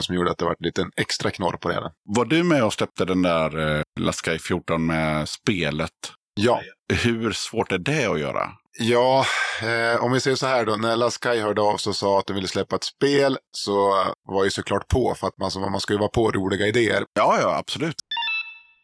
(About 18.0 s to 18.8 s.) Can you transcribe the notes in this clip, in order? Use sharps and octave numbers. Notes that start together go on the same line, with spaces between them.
A6
A#5
A6
E6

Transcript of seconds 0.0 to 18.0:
som gjorde att det var en extra knorr på det hela. Var du med och släppte den där eh, Last Sky 14 med spelet? Ja, Hur svårt är det att göra? Ja, eh, om vi säger så här då. När Sky hörde av sig och sa att de ville släppa ett spel så var ju såklart på. För att man, så, man ska ju vara på roliga idéer. Ja, ja, absolut.